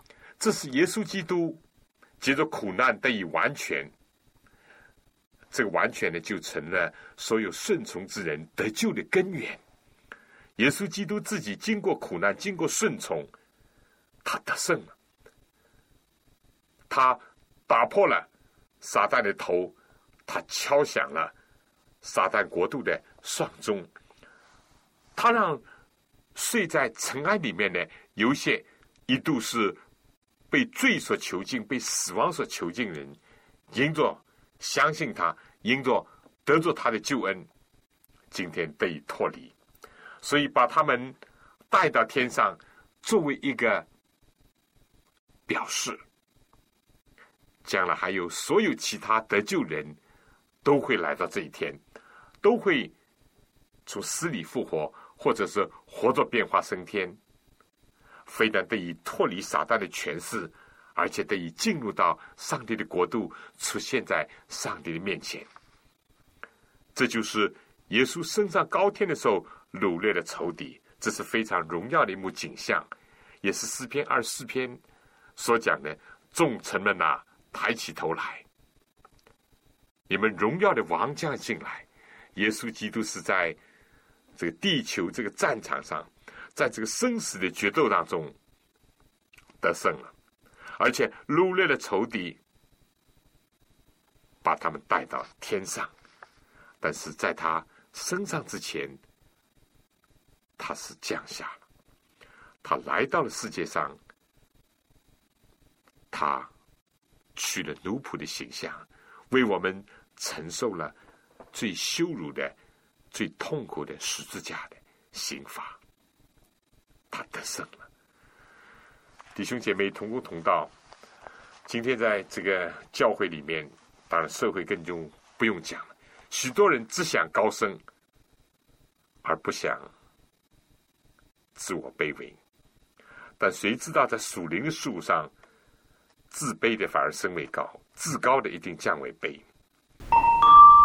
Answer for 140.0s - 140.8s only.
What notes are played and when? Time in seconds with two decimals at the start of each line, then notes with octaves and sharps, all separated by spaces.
140.12 A#5
140.42 D6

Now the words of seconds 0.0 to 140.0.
这是耶稣基督借着苦难得以完全，这个完全呢就成了所有顺从之人得救的根源。耶稣基督自己经过苦难，经过顺从，他得胜了，他打破了。撒旦的头，他敲响了撒旦国度的丧钟。他让睡在尘埃里面的有些一度是被罪所囚禁、被死亡所囚禁人，因着相信他，因着得着他的救恩，今天得以脱离，所以把他们带到天上，作为一个表示。将来还有所有其他得救人都会来到这一天，都会从死里复活，或者是活着变化升天，非但得以脱离撒旦的权势，而且得以进入到上帝的国度，出现在上帝的面前。这就是耶稣升上高天的时候掳掠的仇敌，这是非常荣耀的一幕景象，也是诗篇二十四篇所讲的众臣们呐。抬起头来，你们荣耀的王将进来。耶稣基督是在这个地球这个战场上，在这个生死的决斗当中得胜了，而且掳掠了仇敌，把他们带到天上。但是在他升上之前，他是降下了，他来到了世界上，他。取了奴仆的形象，为我们承受了最羞辱的、最痛苦的十字架的刑罚。他得胜了，弟兄姐妹同工同道。今天在这个教会里面，当然社会更就不用讲了。许多人只想高升，而不想自我卑微。但谁知道在属灵的树上？自卑的反而升为高，自高的一定降为卑。